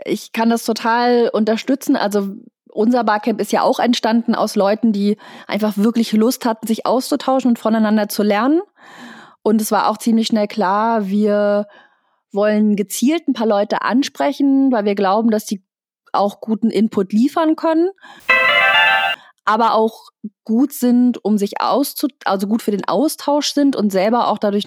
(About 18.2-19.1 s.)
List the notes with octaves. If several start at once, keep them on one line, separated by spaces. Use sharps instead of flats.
C5 E5
E5
D5 F5
E5 G5
F5 A5
E5 G5
F5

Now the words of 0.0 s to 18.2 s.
Ich kann das total unterstützen. Also unser Barcamp ist ja auch entstanden aus Leuten, die einfach wirklich Lust hatten, sich auszutauschen und voneinander zu lernen. Und es war auch ziemlich schnell klar, wir wollen gezielt ein paar Leute ansprechen, weil wir glauben, dass die auch guten Input liefern können,